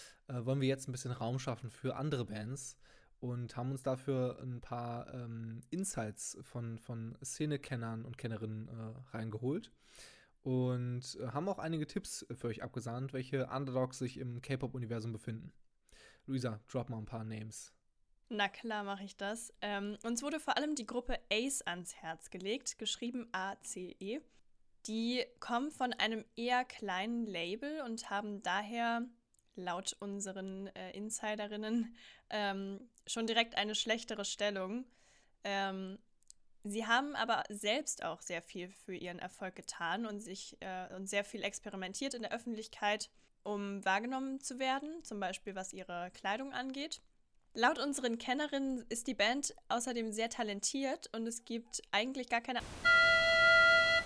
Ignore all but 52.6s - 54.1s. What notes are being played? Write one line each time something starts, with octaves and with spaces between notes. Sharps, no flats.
E5 F6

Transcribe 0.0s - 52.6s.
äh, wollen wir jetzt ein bisschen Raum schaffen für andere Bands und haben uns dafür ein paar ähm, Insights von, von Szenekennern und Kennerinnen äh, reingeholt und äh, haben auch einige Tipps für euch abgesandt, welche Underdogs sich im K-Pop-Universum befinden. Luisa, drop mal ein paar Names. Na klar mache ich das. Ähm, uns wurde vor allem die Gruppe Ace ans Herz gelegt, geschrieben A-C-E. Die kommen von einem eher kleinen Label und haben daher laut unseren äh, Insiderinnen ähm, schon direkt eine schlechtere Stellung. Ähm, sie haben aber selbst auch sehr viel für ihren Erfolg getan und sich äh, und sehr viel experimentiert in der Öffentlichkeit, um wahrgenommen zu werden, zum Beispiel was ihre Kleidung angeht. Laut unseren Kennerinnen ist die Band außerdem sehr talentiert und es gibt eigentlich gar keine